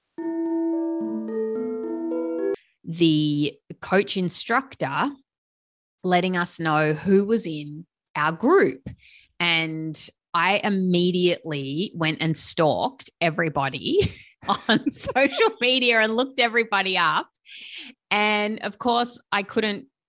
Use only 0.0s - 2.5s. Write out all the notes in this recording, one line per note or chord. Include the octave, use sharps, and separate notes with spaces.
E4
E4
D5
A3
A4
B3
E4
B4
G4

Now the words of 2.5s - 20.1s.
the coach instructor letting us know who was in our group. And I immediately went and stalked everybody on social media and looked everybody up. And of course, I couldn't